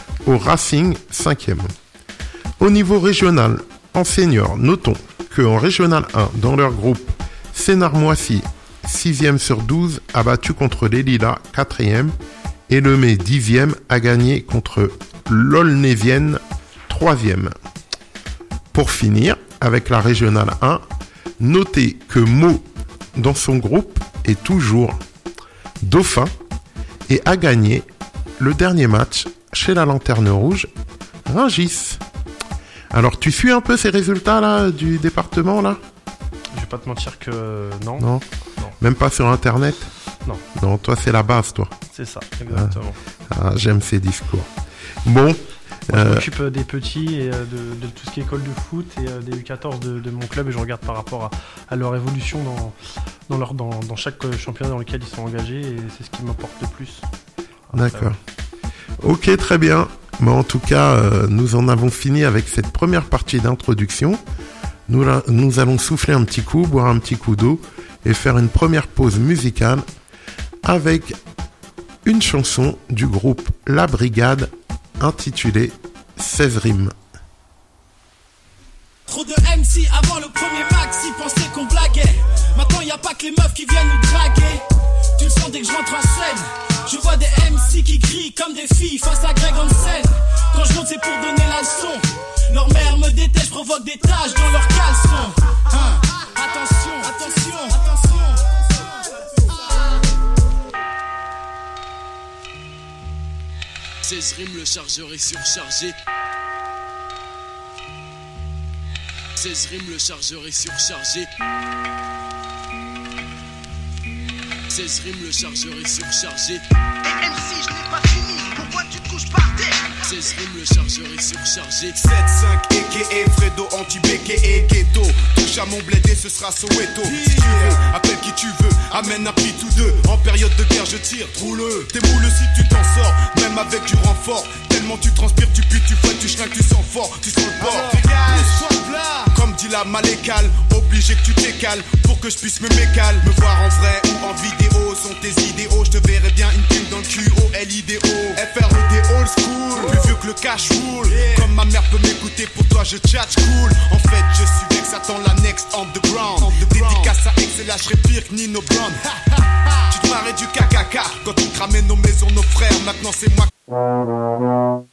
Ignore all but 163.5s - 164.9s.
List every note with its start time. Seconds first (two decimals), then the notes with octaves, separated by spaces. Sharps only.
163.70 B2
164.04 A#2
164.38 B2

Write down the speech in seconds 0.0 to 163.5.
au Racing, 5e. Au niveau régional, en senior, notons qu'en Régional 1, dans leur groupe, Sénard-Moissy, 6e sur 12, a battu contre les Lilas, 4e, et le Mai, 10e, a gagné contre l'Aulnévienne, 3e. Pour finir, avec la Régionale 1, notez que Meaux, dans son groupe, est toujours dauphin et a gagné le dernier match chez la Lanterne Rouge, Rungis. Alors, tu suis un peu ces résultats-là du département, là? Je vais pas te mentir que non, Non Non. Même pas sur Internet? Non. Non, toi, c'est la base, toi. c'est ça, exactement. Ah, J'aime ces discours. Bon, Moi, je Euh, m'occupe des petits et euh, de, de tout ce qui est école de foot et euh, des U14 de, de mon club et je regarde par rapport à, à leur évolution dans, dans, leur, dans, dans chaque euh, championnat dans lequel ils sont engagés et c'est ce qui m'importe le plus. D'accord. Ok, très bien. Mais en tout cas, euh, nous en avons fini avec cette première partie d'introduction. Nous, allons souffler un petit coup, boire un petit coup d'eau et faire une première pause musicale avec une chanson du groupe La Brigade intitulée 16 rimes. Trop de MC avant le premier max, ils pensaient qu'on blaguait. Maintenant a pas que les meufs qui viennent nous draguer. Tu le sens dès que je rentre en scène. Je vois des MC qui crient comme des filles face à Greg Hansen. Quand je monte c'est pour donner la leçon. Leur mère me déteste, je provoque des taches dans leur caleçon. Hein Attention, attention, attention. 16 rimes, le chargeur est surchargé. 16 rimes, le chargeur est surchargé. 16 rimes, le chargeur est surchargé. Et MC, je n'ai pas fini, pourquoi tu te couches par terre? 16 rimes, le chargeur est surchargé. 7-5 aka Fredo anti-béqué et ghetto. Touche à mon bled et ce sera Soweto. Si tu veux, appelle qui tu veux. Amène un prix tous deux. En période de guerre je tire, roule T'es moule si tu t'en sors. Même avec du renfort. Tellement tu transpires, tu pues, tu fouettes, tu schlingues, tu sens fort. Tu sens le bord. Comme dit la malécale Obligé que tu t'écales que je puisse me mécale Me voir en vrai ou en vidéo. Sont tes idéaux Je te verrai bien une pile dans le cul FRED old school Plus vieux que le cash roule Comme ma mère peut m'écouter Pour toi je tchatch cool. En fait je suis Vex Attends la next underground Dédicace à Excel je serai pire que Nino Brown. Tu te marrais du KKK Quand tu cramais nos maisons, nos frères Maintenant c'est moi